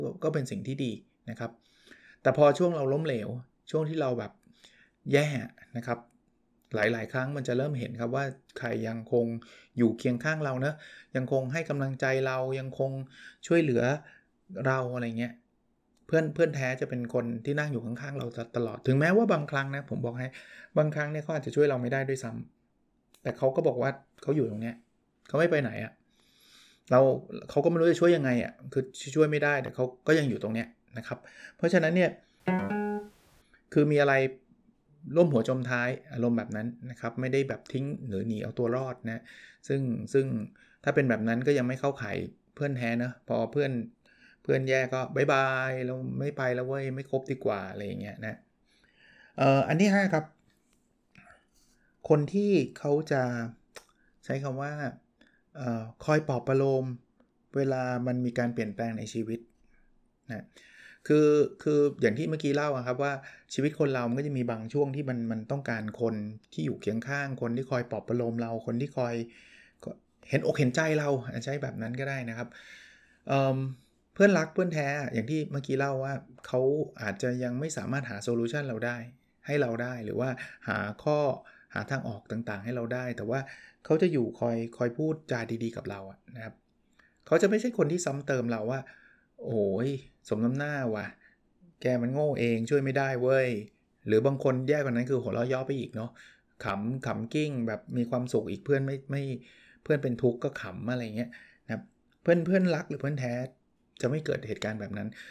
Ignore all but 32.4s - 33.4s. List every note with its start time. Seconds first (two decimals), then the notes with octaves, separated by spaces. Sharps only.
32.48 F#3
32.59 G2
32.70 G#3